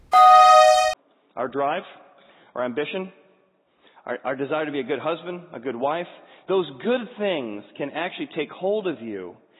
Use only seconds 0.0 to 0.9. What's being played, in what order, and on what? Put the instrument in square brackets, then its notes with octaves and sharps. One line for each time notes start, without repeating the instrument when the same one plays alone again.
[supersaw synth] D#5 [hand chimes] F#5 [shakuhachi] D#6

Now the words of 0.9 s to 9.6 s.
our drive, our ambition, our, our desire to be a good husband, a good wife, those good things can actually take hold of you